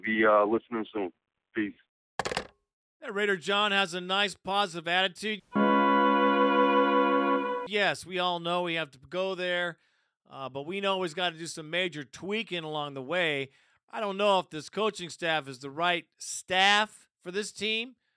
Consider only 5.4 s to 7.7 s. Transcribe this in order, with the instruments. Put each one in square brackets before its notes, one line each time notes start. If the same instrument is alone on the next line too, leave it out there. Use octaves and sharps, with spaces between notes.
[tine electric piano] G#3 [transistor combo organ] C#4 F4 [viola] B4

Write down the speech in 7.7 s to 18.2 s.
Yes, we all know we have to go there, uh, but we know he's got to do some major tweaking along the way. I don't know if this coaching staff is the right staff for this team,